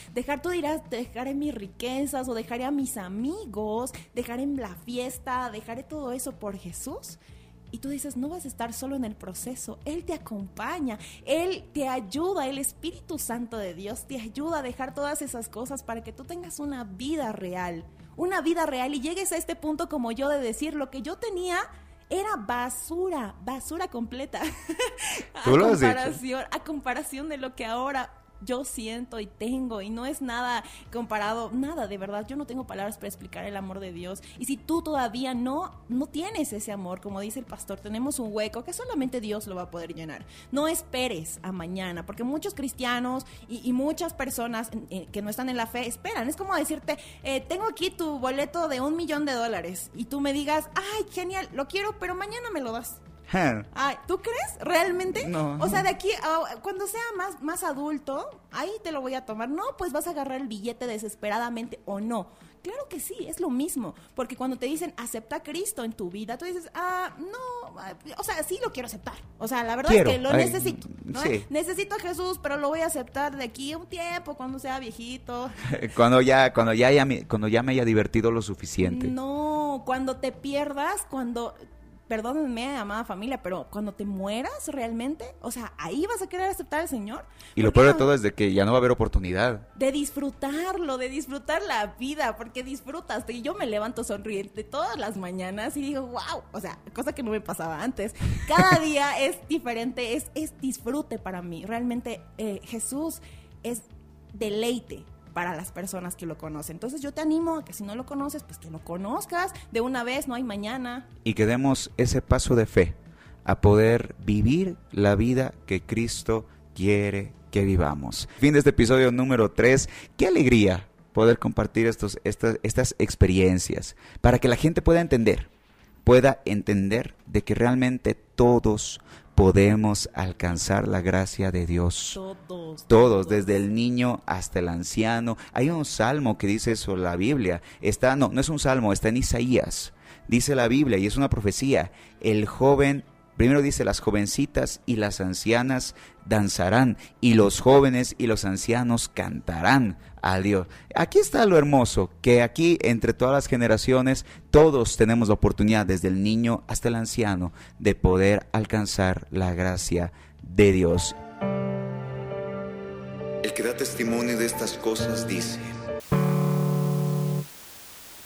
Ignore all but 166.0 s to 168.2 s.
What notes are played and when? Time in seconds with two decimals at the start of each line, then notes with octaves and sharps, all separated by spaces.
166.12 D3 F#3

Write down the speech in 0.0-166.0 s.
Dejar, tú dirás, dejaré mis riquezas o dejaré a mis amigos, dejaré la fiesta, dejaré todo eso por Jesús. Y tú dices, no vas a estar solo en el proceso, Él te acompaña, Él te ayuda, el Espíritu Santo de Dios te ayuda a dejar todas esas cosas para que tú tengas una vida real, una vida real y llegues a este punto como yo de decir, lo que yo tenía era basura, basura completa. a, Tú lo has dicho. comparación, a comparación de lo que ahora yo siento y tengo y no es nada comparado, nada de verdad, yo no tengo palabras para explicar el amor de Dios y si tú todavía no no tienes ese amor, como dice el pastor, tenemos un hueco que solamente Dios lo va a poder llenar. No esperes a mañana, porque muchos cristianos y, muchas personas eh, que no están en la fe esperan. Es como decirte, eh, tengo aquí tu boleto de un millón de dólares y tú me digas, ay, genial, lo quiero, pero mañana me lo das. Ay, ¿tú crees? ¿Realmente? No. O sea, de aquí a cuando sea más, más adulto, ahí te lo voy a tomar. No, pues vas a agarrar el billete desesperadamente o no. Claro que sí, es lo mismo. Porque cuando te dicen acepta a Cristo en tu vida, tú dices, ah, no, o sea, sí lo quiero aceptar. O sea, la verdad Quiero, es que lo ay, necesito. ¿no? sí. Necesito a Jesús, pero lo voy a aceptar de aquí a un tiempo, cuando sea viejito. Cuando ya, cuando ya, ya me- cuando ya me haya divertido lo suficiente. No, cuando te pierdas, cuando perdónenme, amada familia, pero cuando te mueras realmente, o sea, ahí vas a querer aceptar al Señor. Y lo peor de todo es de que ya no va a haber oportunidad. de disfrutarlo, de disfrutar la vida, porque disfrutas. Y yo me levanto sonriente todas las mañanas y digo, wow, o sea, cosa que no me pasaba antes. Cada día es diferente, es, es disfrute para mí. Realmente eh, Jesús es deleite para las personas que lo conocen. Entonces yo te animo a que si no lo conoces, pues que lo conozcas de una vez, no hay mañana. Y que demos ese paso de fe a poder vivir la vida que Cristo quiere que vivamos. Fin de este episodio número 3. Qué alegría poder compartir estos, estas, estas experiencias para que la gente pueda entender, pueda entender de que realmente todos podemos alcanzar la gracia de Dios. Todos. Todos, desde el niño hasta el anciano. Hay un salmo que dice eso, la Biblia. Está, no, no es un salmo, está en Isaías. Dice la Biblia y es una profecía. El joven, primero dice, las jovencitas y las ancianas danzarán y los jóvenes y los ancianos cantarán a Dios. Aquí está lo hermoso, que aquí entre todas las generaciones todos tenemos la oportunidad, desde el niño hasta el anciano, de poder alcanzar la gracia de Dios. El que da testimonio de estas cosas dice,